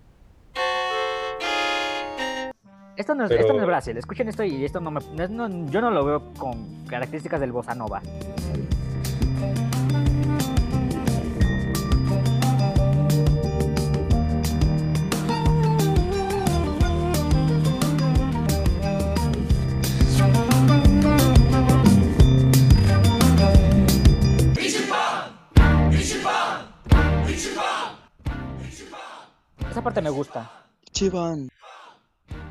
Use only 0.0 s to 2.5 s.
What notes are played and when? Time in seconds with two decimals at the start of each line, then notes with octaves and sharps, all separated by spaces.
0.55 F#4 C5 A5
0.90 A4 C5
1.40 D#4 F4 G#4 C#5
2.17 C4 A#5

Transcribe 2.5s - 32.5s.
Esto no, es, Pero- esto no es Brasil, escuchen esto y esto no me... no- yo no lo veo con características del bossa nova. Gusta. Chivan.